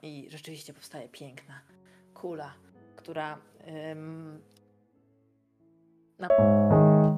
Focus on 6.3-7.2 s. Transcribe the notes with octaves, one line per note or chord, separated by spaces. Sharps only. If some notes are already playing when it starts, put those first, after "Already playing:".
Already playing: C#5 E5
G#2
D#3 G#3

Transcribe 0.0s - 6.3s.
i rzeczywiście powstaje piękna kula, która ym, na